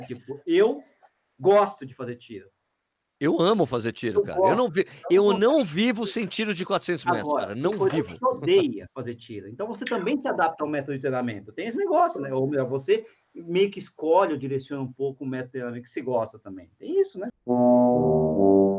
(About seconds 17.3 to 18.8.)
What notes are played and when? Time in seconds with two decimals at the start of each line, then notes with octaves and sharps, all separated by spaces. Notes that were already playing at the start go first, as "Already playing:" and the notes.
17.48 B2
17.93 D#2
18.34 G2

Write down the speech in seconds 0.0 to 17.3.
Tipo, eu gosto de fazer tiro. Eu amo fazer tiro, eu cara. Gosto, eu não, vi, eu não vivo sem tiro de 400 metros, Agora, cara. Não vivo. Você odeia fazer tiro. Então você também se adapta ao método de treinamento. Tem esse negócio, né? Ou melhor, você meio que escolhe ou direciona um pouco o método de treinamento que se gosta também. Tem isso, né?